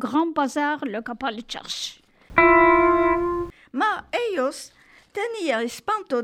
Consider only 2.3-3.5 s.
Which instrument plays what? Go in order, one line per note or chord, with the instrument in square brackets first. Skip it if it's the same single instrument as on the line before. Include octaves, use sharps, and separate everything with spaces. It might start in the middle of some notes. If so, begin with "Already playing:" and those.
[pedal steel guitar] E4 [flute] F4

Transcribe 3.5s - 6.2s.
Ma ellos tenían espanto